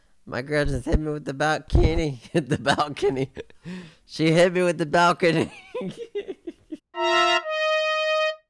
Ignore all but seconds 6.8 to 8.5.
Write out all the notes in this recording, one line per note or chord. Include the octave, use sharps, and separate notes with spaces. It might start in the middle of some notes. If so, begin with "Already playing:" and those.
F4 E5 A#5
D#5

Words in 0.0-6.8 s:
My girl just hit me with the balcony. Hit the balcony. She hit me with the balcony.